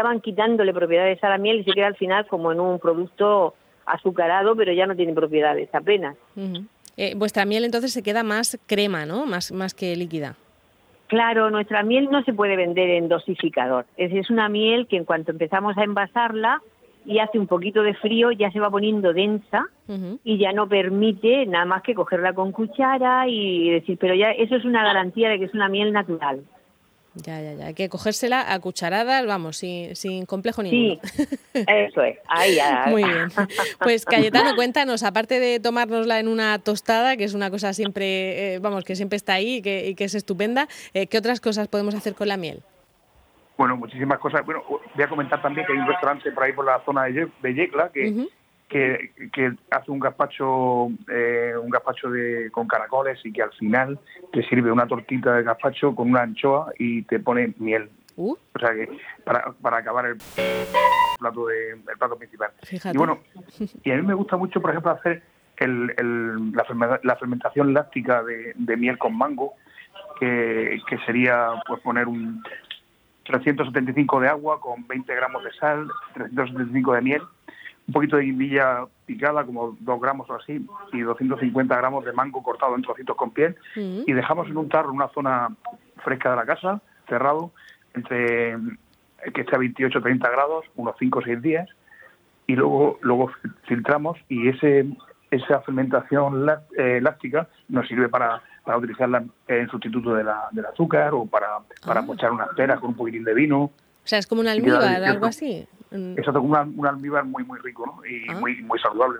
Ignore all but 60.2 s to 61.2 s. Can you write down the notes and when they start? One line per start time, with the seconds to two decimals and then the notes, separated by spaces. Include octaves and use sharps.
60.38 F#3 A4 C#5
60.74 C5 D5 B5
60.92 A#5